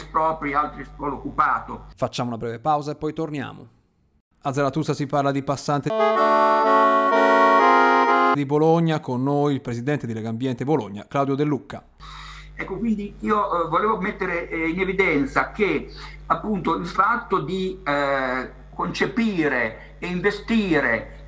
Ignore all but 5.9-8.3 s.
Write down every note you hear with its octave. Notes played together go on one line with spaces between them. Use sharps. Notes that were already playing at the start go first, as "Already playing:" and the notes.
Already playing: A3
G#4
A3 D4 F#4 A4
A3 C#4 F#4
A3 C#4 F#4 A#4
C4 F4 G#4
C4 F4 G#4